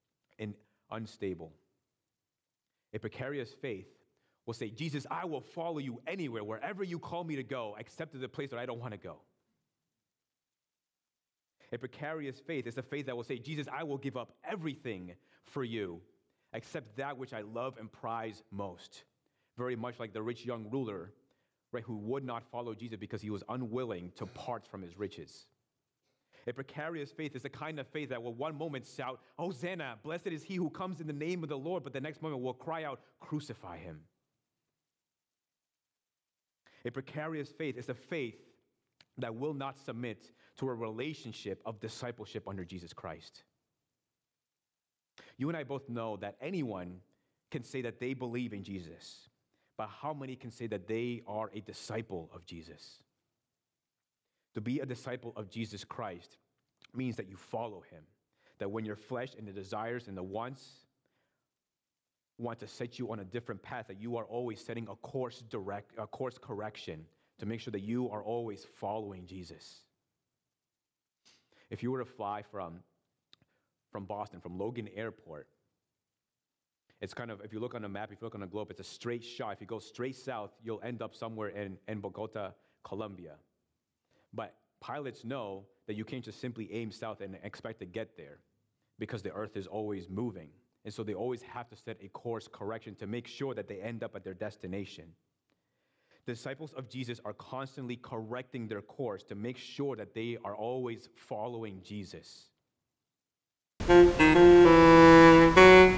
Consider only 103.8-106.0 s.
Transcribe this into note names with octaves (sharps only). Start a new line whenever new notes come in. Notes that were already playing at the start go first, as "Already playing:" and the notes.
F3
D#3
F3
E3
F#3